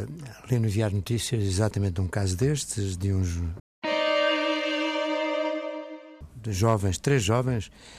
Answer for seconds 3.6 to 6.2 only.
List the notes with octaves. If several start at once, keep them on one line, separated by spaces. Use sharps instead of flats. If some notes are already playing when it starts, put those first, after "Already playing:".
D#4 C5 D5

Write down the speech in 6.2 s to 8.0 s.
jovens, três jovens,